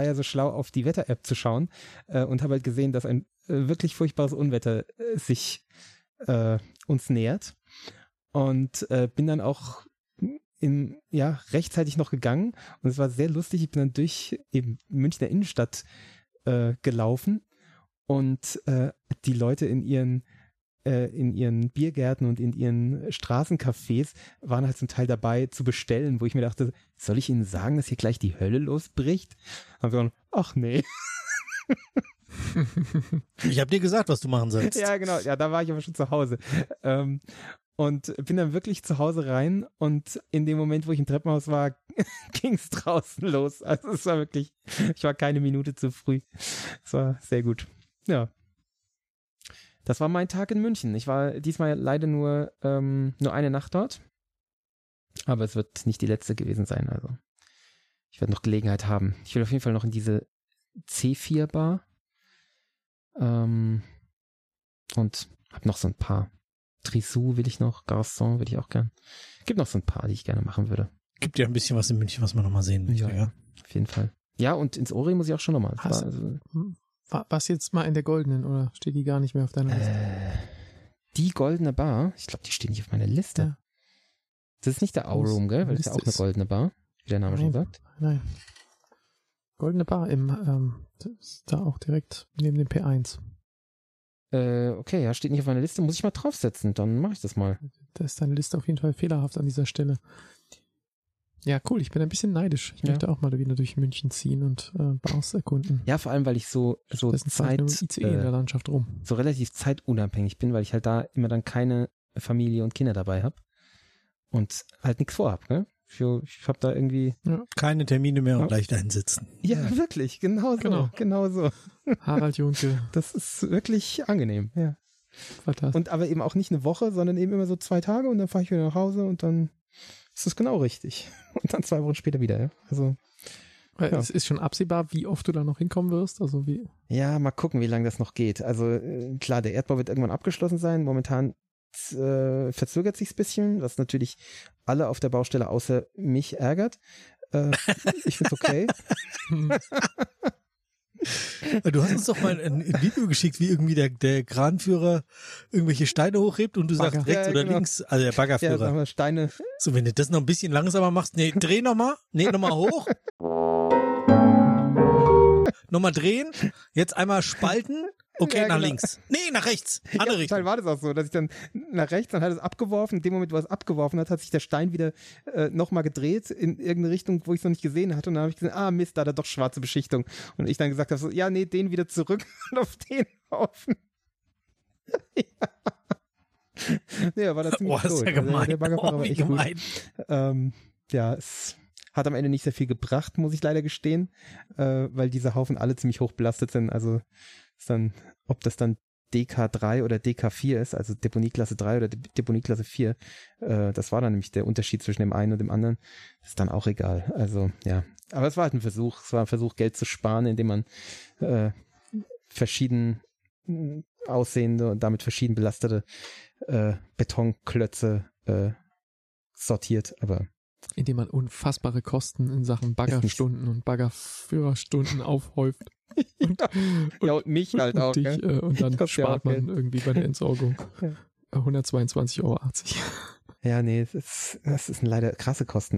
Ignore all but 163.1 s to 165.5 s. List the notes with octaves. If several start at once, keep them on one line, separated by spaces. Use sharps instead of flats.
E2
C4 B4 A#5
A1 A2 B3 C#4 C#5 G5
C#3
D#1 E2 A#4
D#2 G4 C#6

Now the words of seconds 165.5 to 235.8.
nochmal drehen, jetzt einmal spalten, okay, Ja, nach genau. links. Nee, nach rechts, Ja, andere zum Richtung. Teil war das auch so, dass ich dann nach rechts, dann hat es abgeworfen. In dem Moment, wo er es abgeworfen hat, hat sich der Stein wieder äh, nochmal gedreht in irgendeine Richtung, wo ich es noch nicht gesehen hatte. Und dann habe ich gesehen, ah Mist, da hat er doch schwarze Beschichtung. Und ich dann gesagt habe, so, ja, nee, den wieder zurück und auf den Haufen. ja. Nee, war das ziemlich Boah, ist gut. ja Also gemein. Der Baggerfahrer oh, war echt gut. gemein. Ähm, ja, es hat am Ende nicht sehr viel gebracht, muss ich leider gestehen, äh, weil diese Haufen alle ziemlich hoch belastet sind. Also ist dann, ob das dann DK3 oder DK4 ist, also Deponieklasse 3 oder De Deponieklasse 4, äh, das war dann nämlich der Unterschied zwischen dem einen und dem anderen, ist dann auch egal. Also ja, aber es war halt ein Versuch, es war ein Versuch, Geld zu sparen, indem man äh, verschieden mh, aussehende und damit verschieden belastete äh, Betonklötze äh, sortiert, aber Indem man unfassbare Kosten in Sachen Baggerstunden und Baggerführerstunden aufhäuft. und, ja, und mich halt und auch. dich, gell? äh, und dann Kostet ja spart auch man irgendwie bei der Entsorgung Ja. 122,80 Euro. Ja, nee, das ist, das ist leider krasse Kosten.